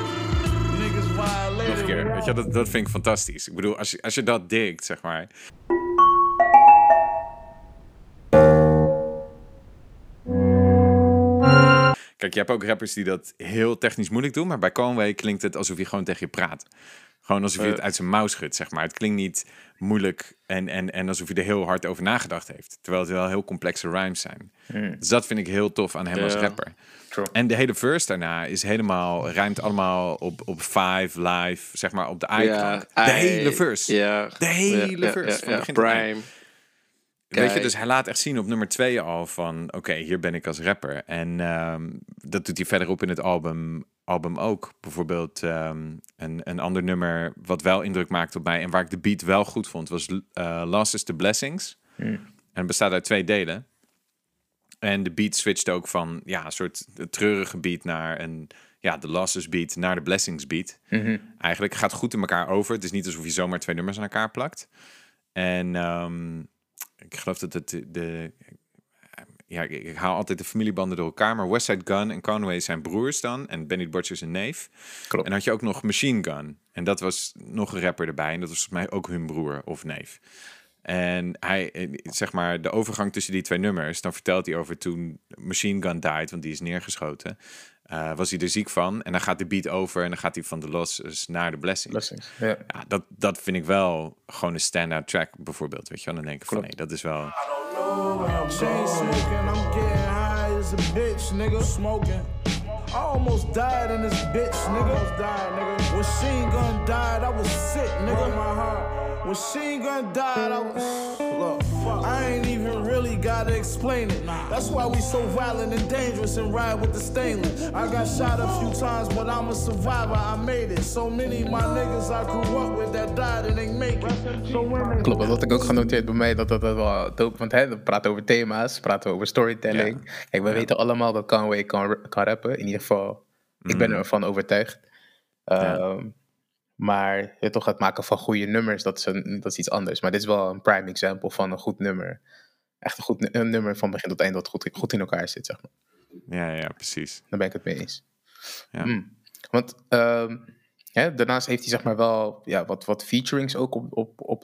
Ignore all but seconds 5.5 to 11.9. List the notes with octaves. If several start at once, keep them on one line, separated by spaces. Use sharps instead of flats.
F4
C#6
F5
G#5
A#5
E5
D#2
F#2 B3
C#3 C4 F6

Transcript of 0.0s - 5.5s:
Nog een keer. Weet je, dat, dat vind ik fantastisch. Ik bedoel, als je, als je dat dikt, zeg maar.